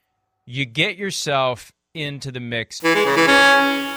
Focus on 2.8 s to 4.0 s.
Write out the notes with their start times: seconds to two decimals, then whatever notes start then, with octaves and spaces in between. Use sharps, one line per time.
2.84 E3
2.95 G#3
3.06 C#3
3.17 E3
3.28 C#4